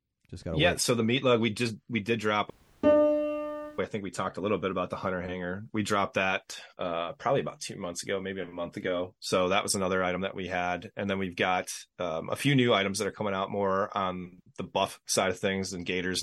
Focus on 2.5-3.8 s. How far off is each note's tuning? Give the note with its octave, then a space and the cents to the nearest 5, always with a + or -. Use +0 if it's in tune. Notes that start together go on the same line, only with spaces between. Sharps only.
D4 +30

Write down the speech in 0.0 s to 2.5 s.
just got yeah. Wait. So the meat lug we just we did drop.